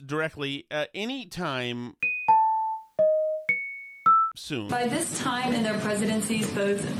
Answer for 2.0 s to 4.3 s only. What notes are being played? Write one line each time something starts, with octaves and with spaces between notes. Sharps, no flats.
D#7
A5
D#5
C#7
E6